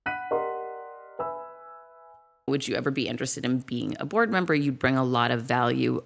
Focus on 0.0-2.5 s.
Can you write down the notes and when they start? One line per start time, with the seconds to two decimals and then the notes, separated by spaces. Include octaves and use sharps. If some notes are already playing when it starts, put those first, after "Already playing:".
0.06 F#5 B5 F#6 B6 D#7
0.31 G4 A#4 D5 D#5 F#5 C6
1.19 B4 E5 G#5 B5 E6